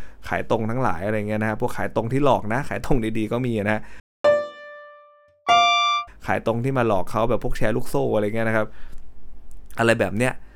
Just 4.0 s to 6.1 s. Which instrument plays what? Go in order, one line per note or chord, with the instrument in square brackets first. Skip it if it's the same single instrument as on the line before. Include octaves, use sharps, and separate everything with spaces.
[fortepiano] D5
[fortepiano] F5 [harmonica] D6